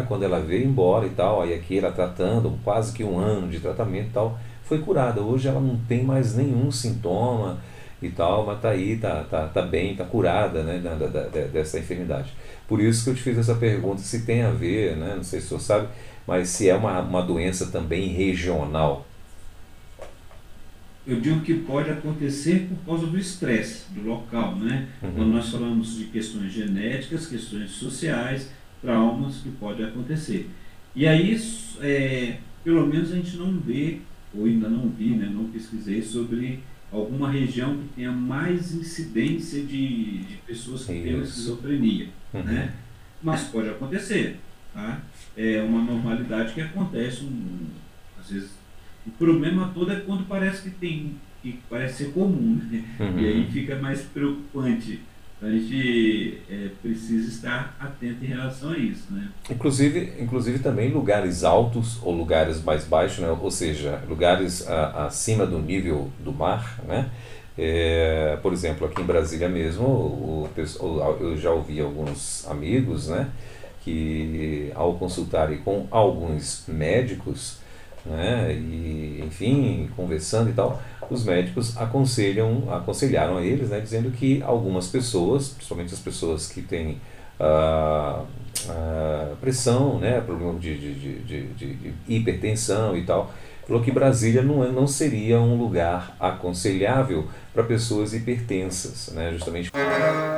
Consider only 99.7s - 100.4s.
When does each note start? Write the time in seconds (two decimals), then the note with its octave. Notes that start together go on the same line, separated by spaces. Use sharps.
99.74 C#3
99.82 F2
99.90 C3
99.98 D#3